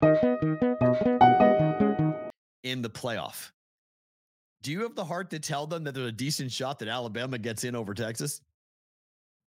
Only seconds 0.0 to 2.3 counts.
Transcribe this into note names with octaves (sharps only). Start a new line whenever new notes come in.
D#3 D#5
B3
D#3
B3
B2 D#5
G#3
B3
B2 F#5
G#3 B3 D#5
D#3
G#3 C#4
D#3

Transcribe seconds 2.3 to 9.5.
in the playoff. Do you have the heart to tell them that there's a decent shot that Alabama gets in over Texas?